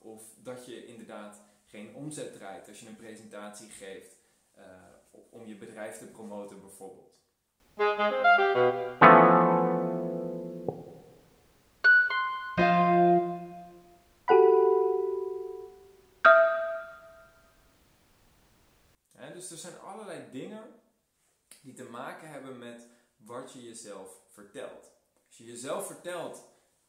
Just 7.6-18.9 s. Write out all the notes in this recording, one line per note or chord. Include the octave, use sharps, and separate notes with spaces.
G#3
G#3
C4
F5
G4
B2
E3 F3 A3 B3 C#4
F#6
C6
F3 F4 C5 D#5 F5
F#4 G4 A4 F#5 B5
E5 D#6 F6 G6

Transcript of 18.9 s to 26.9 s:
dus er zijn allerlei dingen die te maken hebben met wat je jezelf vertelt. Als je jezelf vertelt